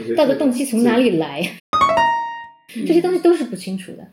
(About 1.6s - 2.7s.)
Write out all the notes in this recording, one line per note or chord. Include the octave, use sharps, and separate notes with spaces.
D#6
C#6
E5
A#5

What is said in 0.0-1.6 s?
道德动机从哪里来，